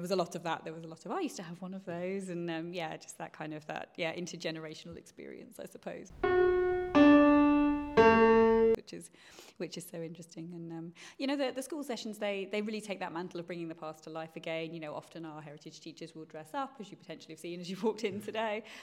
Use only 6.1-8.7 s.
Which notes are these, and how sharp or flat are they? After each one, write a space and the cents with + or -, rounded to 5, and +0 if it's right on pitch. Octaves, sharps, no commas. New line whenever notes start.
F#4 -35
D4 -10
A3 +40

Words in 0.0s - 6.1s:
was a lot of that. There was a lot of, oh, I used to have one of those, and um, yeah, just that kind of that, yeah, intergenerational experience, I suppose,